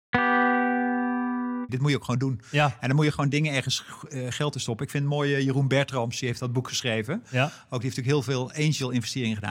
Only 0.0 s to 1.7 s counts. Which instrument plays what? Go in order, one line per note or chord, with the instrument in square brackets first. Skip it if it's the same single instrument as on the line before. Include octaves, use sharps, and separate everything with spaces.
[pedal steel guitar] B3 G4